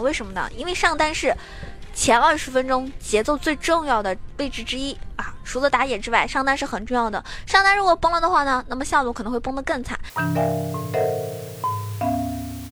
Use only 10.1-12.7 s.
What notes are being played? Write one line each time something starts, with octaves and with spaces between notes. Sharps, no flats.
G2 C3 E3 D4
A#4 D5 E5 F5 G5 G#5
A2
A4 A#4 C5 D#5 E5 F#5
G#2
D2 B3 C#4 E5 F5 B5